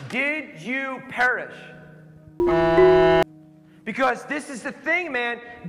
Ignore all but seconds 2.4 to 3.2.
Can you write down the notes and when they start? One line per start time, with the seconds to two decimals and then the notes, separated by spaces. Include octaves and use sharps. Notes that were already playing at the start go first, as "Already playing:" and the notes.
Already playing: F4
2.48 E3
2.78 F#4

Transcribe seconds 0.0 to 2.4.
Did you perish?